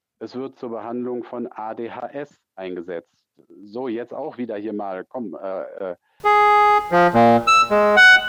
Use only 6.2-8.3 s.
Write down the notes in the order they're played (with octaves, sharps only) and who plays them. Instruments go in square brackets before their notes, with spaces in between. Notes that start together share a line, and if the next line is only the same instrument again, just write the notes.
[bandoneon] G#4
F3
A#2
E6
G#3
F#5